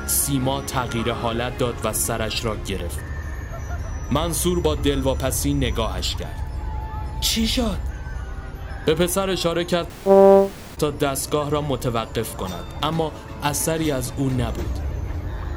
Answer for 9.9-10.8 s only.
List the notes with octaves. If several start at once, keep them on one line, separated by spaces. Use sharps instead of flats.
G3